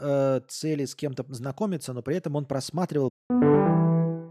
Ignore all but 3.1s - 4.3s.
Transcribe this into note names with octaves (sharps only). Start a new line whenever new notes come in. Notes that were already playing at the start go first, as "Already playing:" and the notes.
B3
D3
G3
E3